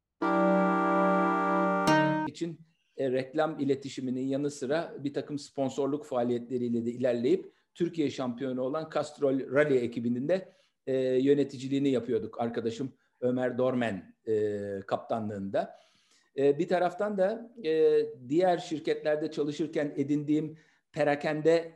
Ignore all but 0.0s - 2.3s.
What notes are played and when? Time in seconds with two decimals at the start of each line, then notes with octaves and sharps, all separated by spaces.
0.22 F#3 D4 E4 G4 A#4 D5
1.87 D3 D#4